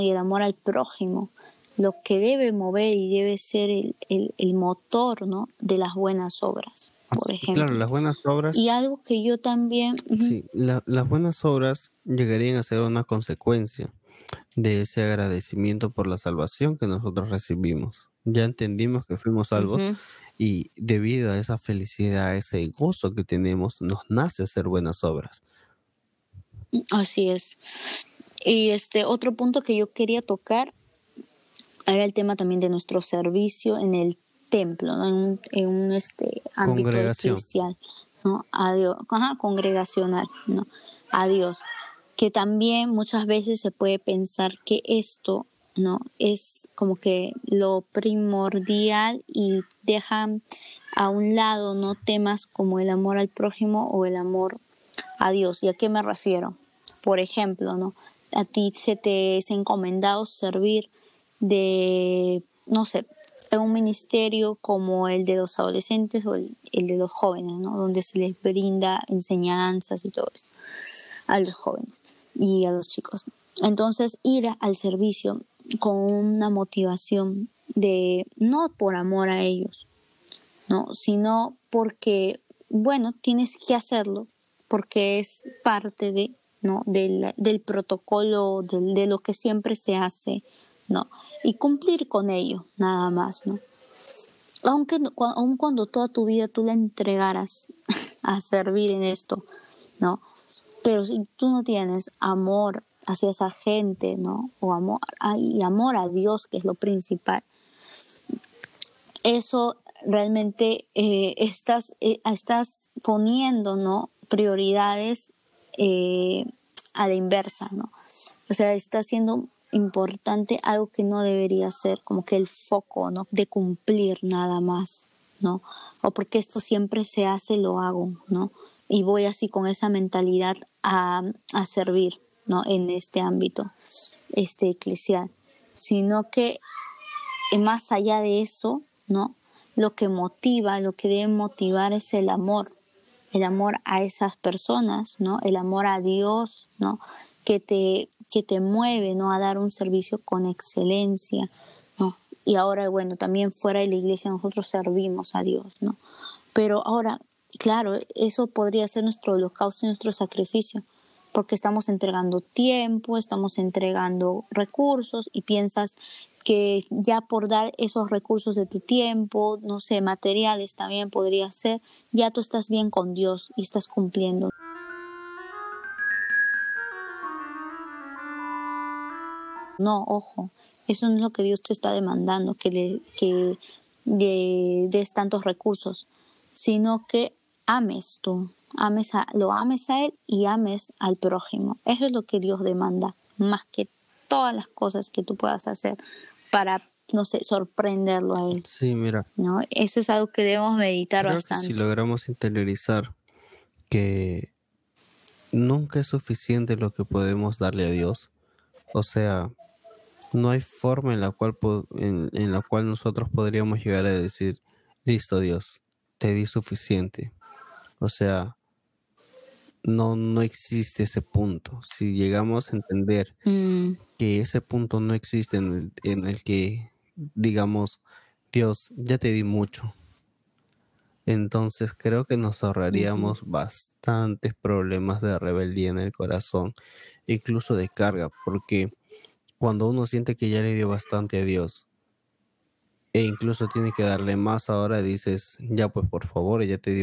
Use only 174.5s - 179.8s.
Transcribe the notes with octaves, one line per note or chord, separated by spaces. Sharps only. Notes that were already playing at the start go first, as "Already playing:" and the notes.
Already playing: F6 G6
E4
F4
F#6
F#4
G#4
F#6
G6
G#6
A#6
A6
G#6
G6
A#4 G6
F#4
F4
D#4 C#6
D4
D#4
E4
D4
C#4
D4 C6
B5
C6
B5
E4
F4 A#5